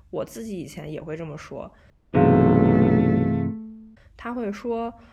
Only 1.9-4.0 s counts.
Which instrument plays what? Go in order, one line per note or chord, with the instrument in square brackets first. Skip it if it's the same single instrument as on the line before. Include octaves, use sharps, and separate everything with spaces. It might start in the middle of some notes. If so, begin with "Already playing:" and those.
[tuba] B1 [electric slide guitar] G2 C3 E3 [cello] A3 [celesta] G#4 F5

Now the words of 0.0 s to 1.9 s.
我自己以前也会这么说，